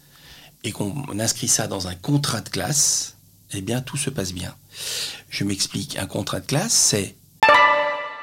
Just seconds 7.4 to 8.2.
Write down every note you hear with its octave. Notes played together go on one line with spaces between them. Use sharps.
A5
D5
B5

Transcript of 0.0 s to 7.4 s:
et qu'on inscrit ça dans un contrat de classe, eh bien tout se passe bien. Je m'explique, un contrat de classe, c'est